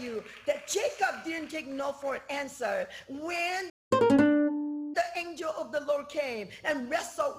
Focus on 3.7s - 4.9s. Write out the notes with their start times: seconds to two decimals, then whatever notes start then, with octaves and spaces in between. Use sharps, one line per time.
3.92 C5
4.01 A#4
4.10 C#4
4.18 D4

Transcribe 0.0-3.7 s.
you that Jacob didn't take no for an answer when